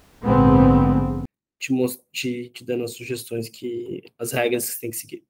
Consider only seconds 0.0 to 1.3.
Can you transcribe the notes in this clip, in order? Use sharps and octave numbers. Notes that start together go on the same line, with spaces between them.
A#1 G#2 D3 G#3 B3 C4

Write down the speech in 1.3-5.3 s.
te, te, te, dando as sugestões que as regras que você tem que seguir.